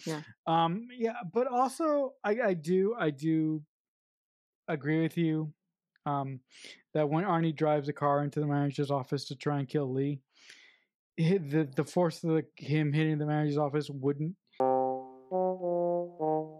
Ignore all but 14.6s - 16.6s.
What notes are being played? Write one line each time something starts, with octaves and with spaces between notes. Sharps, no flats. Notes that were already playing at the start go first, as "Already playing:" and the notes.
Already playing: C3
F#3
F3
D#3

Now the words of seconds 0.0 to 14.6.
Yeah. Um yeah, but also I, I do I do agree with you um that when Arnie drives the car into the manager's office to try and kill Leigh, the the force of the, him hitting the manager's office wouldn't